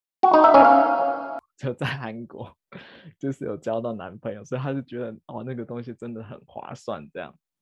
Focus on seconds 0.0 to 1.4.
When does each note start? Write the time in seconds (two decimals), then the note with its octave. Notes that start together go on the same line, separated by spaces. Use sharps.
0.23 F#4
0.34 D#4
0.44 E5
0.54 C#4
0.65 F5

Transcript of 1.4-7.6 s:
就在韩国，就是有交到男朋友，所以他就觉得哦，那个东西真的很划算，这样。